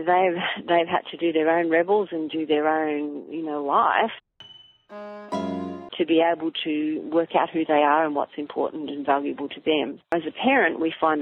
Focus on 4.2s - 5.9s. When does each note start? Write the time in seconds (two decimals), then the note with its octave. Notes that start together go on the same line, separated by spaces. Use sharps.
4.40 F#7
4.90 G#3
5.32 F#2 G#3 F4 E5 F5 B5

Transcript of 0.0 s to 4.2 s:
they've, they've had to do their own rebels and do their own, you know, life